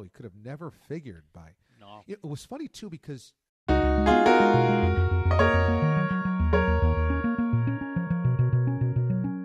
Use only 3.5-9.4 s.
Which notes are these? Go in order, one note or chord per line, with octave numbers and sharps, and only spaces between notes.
C#2 D#4 F#4
C#2
G#3
B3 F4 G#4
B3 F#4 A#4
G#3
B2
G#3
F2
F2
F2
F2
D#5
A#3 A#4 C#5
F2
A#3
D#3
F#3
F#3
F#3
D#2
F#3 A#4 C#5
D#2
D#2
D#2
C#4
A#3
A#3
A#2
C#4
C#4
F3
F3
B2
B2
B2
C#4
B2
B2
F#3
C#4